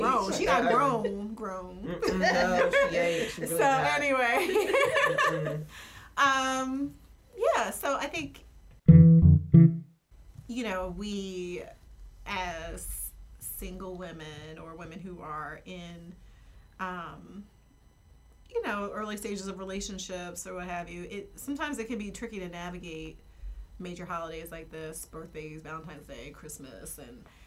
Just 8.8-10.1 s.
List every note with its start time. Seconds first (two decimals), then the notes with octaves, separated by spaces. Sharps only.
8.88 F2 D3 E3
9.22 F2 D3
9.53 C#3 E3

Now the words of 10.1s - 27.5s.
you know we as single women or women who are in, um, you know, early stages of relationships or what have you. It sometimes it can be tricky to navigate major holidays like this, birthdays, Valentine's Day, Christmas, and